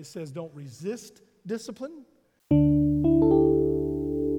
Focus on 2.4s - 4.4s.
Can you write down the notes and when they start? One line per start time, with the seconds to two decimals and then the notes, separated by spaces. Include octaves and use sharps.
2.51 D2 D3 D4
3.04 E4
3.22 A4
3.31 G4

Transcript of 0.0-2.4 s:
It says don't resist discipline,